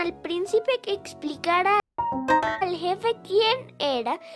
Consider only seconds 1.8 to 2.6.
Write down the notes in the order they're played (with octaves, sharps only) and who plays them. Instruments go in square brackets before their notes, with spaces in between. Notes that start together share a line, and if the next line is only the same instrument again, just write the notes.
[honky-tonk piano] A#5
C4
[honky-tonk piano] D#4 [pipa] C5 A#5
[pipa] A3 [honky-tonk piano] A5 A#6